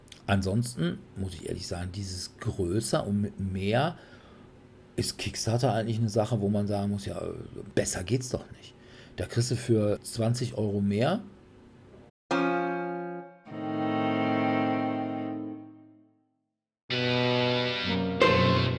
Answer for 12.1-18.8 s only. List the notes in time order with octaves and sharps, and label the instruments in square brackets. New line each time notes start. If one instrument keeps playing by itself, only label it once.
[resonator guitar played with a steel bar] F3 C#4
[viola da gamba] A2 D#3 C4
[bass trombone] B2 [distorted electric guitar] G3 B4
[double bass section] F#2 C3 A#3
[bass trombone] F1 [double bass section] F#2 B2 [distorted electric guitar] D3 A3 [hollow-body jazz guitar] C5